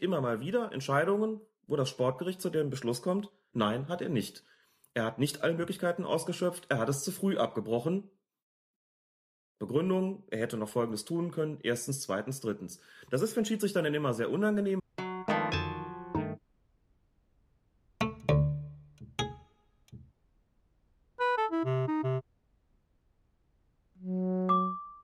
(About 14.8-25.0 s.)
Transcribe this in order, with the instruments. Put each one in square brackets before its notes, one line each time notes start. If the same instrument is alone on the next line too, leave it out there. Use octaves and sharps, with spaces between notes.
[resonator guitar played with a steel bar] F#3
[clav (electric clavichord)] G2 B3 [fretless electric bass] D#3 [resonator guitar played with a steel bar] F3 A3 A#4 [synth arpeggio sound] G#3
[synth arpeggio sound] F2 D3 [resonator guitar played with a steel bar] F3 F#3 [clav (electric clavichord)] G#5 A5
[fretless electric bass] G2 D#3 A3 [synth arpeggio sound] D#4
[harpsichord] A3
D2
G#4
[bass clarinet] B4
A4
E4
C3
D#4
C3
[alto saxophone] F#3
[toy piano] D6